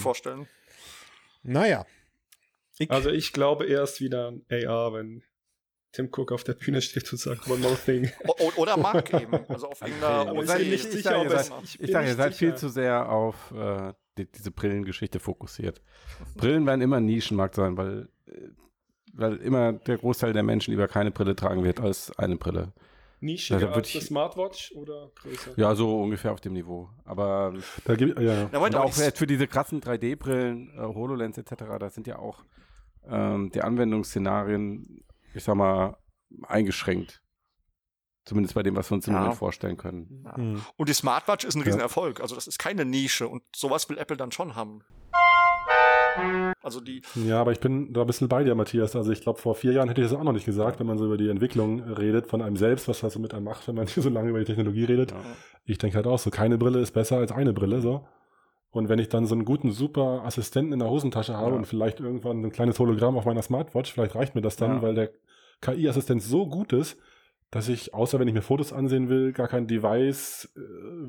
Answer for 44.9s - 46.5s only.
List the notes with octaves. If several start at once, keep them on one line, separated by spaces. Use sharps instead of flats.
F5 C6
A#4 B4 D#5 F#5 G5 A5
F#3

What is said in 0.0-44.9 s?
vorstellen. Naja. Also ich glaube erst wieder an AR, wenn Tim Cook auf der Bühne steht und sagt One More Thing. O- Oder Mark eben. Also auf irgendeiner ich seid, nicht ich, sicher, seid, ich ich sag, ihr seid viel zu sehr auf äh, die, diese Brillengeschichte fokussiert. Brillen werden immer ein Nischenmarkt sein, weil, äh, weil immer der Großteil der Menschen lieber keine Brille tragen wird als eine Brille. Nischiger Ja, als ich- eine Smartwatch oder größer? Ja, so ungefähr auf dem Niveau. Aber Da gibt, ja. Moment, und auch für diese krassen 3D-Brillen, äh, HoloLens etc., da sind ja auch ähm, die Anwendungsszenarien, ich sag mal, eingeschränkt. Zumindest bei dem, was wir uns im Ja. Moment vorstellen können. Ja. Hm. Und die Smartwatch ist ein Ja. Riesenerfolg. Also das ist keine Nische und sowas will Apple dann schon haben.